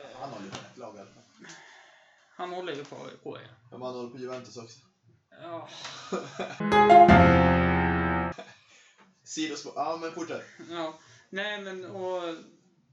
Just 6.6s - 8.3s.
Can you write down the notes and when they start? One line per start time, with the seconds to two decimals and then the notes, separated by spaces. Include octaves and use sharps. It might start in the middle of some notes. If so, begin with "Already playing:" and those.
Already playing: E3 G#3
6.72 G#4 G#5
6.90 F4 F5
7.08 E2 C3 F3 F4 F5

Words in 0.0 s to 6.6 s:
han håller ju på rätt lag i alla fall. Han håller ju på AIK ja. Ja, men han håller på Juventus också. Ja.